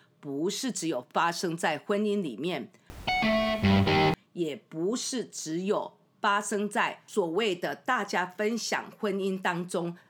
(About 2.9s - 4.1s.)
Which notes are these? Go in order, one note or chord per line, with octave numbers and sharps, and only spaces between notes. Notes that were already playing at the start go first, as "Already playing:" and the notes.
F#5
A3
G2
D#3 G4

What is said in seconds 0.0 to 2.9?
不是只有发生在婚姻里面，